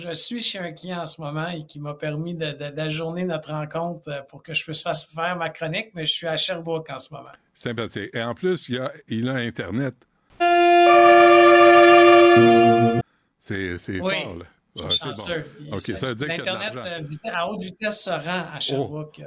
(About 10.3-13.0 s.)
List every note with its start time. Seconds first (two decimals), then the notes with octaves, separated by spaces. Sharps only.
10.41 F4
10.86 D5
12.36 A#2